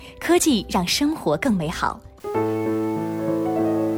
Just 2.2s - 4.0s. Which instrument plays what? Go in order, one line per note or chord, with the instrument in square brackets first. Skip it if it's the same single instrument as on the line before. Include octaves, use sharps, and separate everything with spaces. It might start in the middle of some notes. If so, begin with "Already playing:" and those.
[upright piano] G#4
A2 A4
A2
E3
C#5
E3 C5
F#5
A2 E5
D#5
C#5